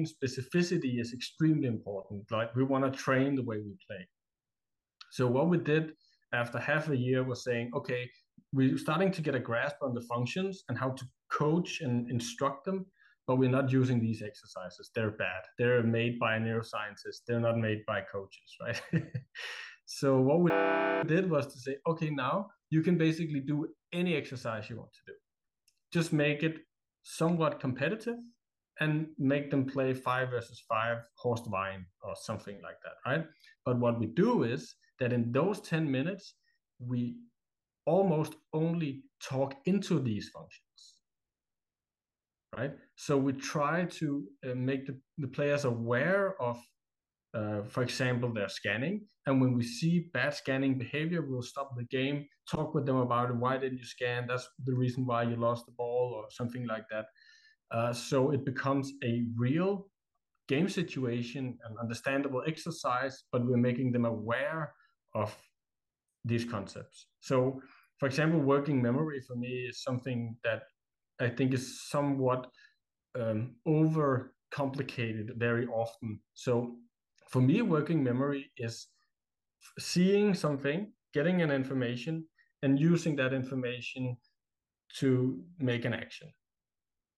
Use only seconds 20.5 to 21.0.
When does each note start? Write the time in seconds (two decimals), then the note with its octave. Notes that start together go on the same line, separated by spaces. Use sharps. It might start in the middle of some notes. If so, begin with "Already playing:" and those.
Already playing: G2 E3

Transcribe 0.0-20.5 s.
specificity is extremely important. Like we want to train the way we play. So what we did after half a year was saying, okay, we're starting to get a grasp on the functions and how to coach and instruct them but we're not using these exercises. They're bad. They're made by neuroscientists. They're not made by coaches, right? so what we